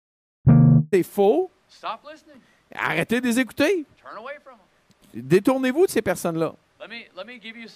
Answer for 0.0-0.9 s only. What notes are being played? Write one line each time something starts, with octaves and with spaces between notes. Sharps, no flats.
C3 D#3 A#3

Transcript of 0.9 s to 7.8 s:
est faux, stop listening. arrêtez de les écouter. Turn away from them. Détournez-vous de ces personnes-là.